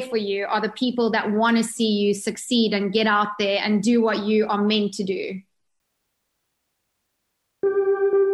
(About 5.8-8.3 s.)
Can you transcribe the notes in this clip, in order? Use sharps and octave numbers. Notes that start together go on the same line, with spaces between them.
G4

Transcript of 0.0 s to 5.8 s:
for you are the people that want to see you succeed and get out there and do what you are meant to do.